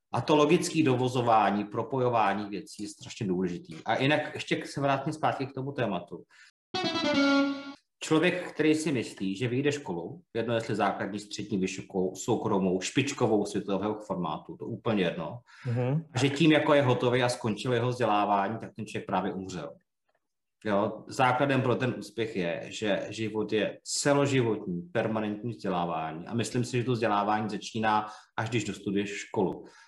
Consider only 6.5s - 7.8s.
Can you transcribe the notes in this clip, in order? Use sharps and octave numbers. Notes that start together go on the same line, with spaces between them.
F#4
E4
E4
D4
C#4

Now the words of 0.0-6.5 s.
A to logické dovozování, propojování věcí je strašně důležitý. A jinak ještě se vrátím zpátky k tomu tématu.